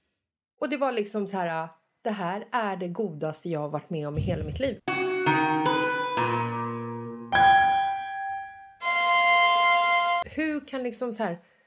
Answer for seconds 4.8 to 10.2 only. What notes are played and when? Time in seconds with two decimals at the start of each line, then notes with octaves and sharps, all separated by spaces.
4.88 F#4
5.26 D#3
5.66 B4
6.17 A#2
7.32 G5 G#6
8.82 F5 C6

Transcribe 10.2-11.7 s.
Hur kan liksom så här,